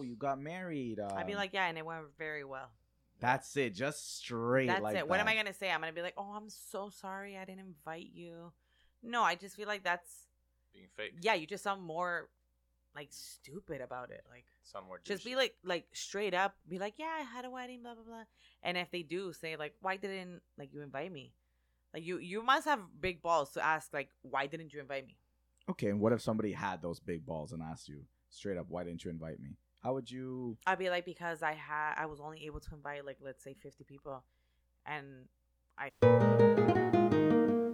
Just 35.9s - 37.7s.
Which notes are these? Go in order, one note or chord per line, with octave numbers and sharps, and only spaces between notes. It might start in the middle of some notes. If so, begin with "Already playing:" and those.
A#2 B4
G#3 A#4
G#3 A#4
A#2 G#4
F4
A#2 F#4
G#3 F4
D#3 D#4
A#3
A#3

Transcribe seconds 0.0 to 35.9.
you got married." Um, I'd be like, yeah, and it went very well. "That's it, just straight." That's like it. What am. I gonna say? I'm gonna be like, oh, I'm so sorry, I didn't invite you. No, I just feel like that's Being fake. yeah. You just sound more like stupid about it. Like Sound more just be like like straight up. Be like, yeah, I had a wedding, blah blah blah. And if they do say like, why didn't like you invite me? Like you you must have big balls to ask like, why didn't you invite me? Okay, and what if somebody had those big balls and asked you straight up, "Why didn't you invite me?" How would you? I'd be like, because I had I was only able to invite like let's say 50 people, and I